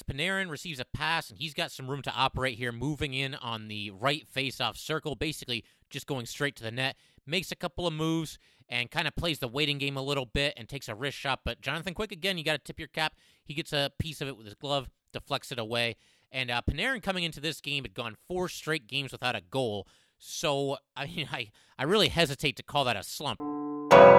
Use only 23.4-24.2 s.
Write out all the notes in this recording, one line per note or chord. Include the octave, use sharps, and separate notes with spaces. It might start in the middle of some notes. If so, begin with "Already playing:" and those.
Already playing: D3
F2 C3 G3 B4 C#5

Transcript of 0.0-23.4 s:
Panarin receives a pass, and he's got some room to operate here, moving in on the right face-off circle, basically just going straight to the net. Makes a couple of moves and kind of plays the waiting game a little bit and takes a wrist shot. But Jonathan Quick, again, you got to tip your cap. He gets a piece of it with his glove, deflects it away. And uh, Panarin coming into this game had gone four straight games without a goal. So I mean, I, I really hesitate to call that a slump.